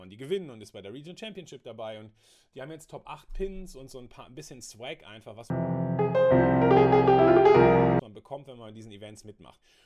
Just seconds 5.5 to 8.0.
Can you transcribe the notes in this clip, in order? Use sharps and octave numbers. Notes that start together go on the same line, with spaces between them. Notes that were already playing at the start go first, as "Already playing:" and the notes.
Already playing: F2 C3 E3
G#4
C5
C2 C3 F3
A#4
G4
G#4
G#4
G4
E4
F4
G4
G#4
C2 C3 F3 A#4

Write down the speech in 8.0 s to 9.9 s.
man bekommt, wenn man bei diesen Events mitmacht.